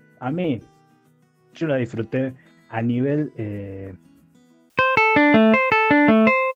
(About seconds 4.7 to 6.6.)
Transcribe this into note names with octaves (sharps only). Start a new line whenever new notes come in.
C5
A4
D4
A3
C5
A4
D4
A3
C5